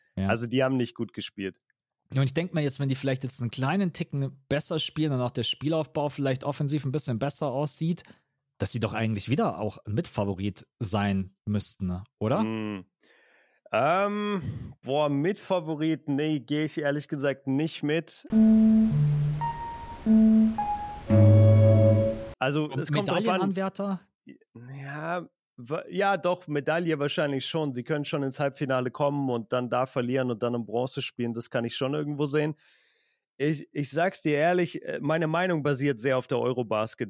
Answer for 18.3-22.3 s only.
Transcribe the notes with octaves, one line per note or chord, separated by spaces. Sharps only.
A3
D3
A#5
A3
G#5
G#2 C3 A3 E4 C#5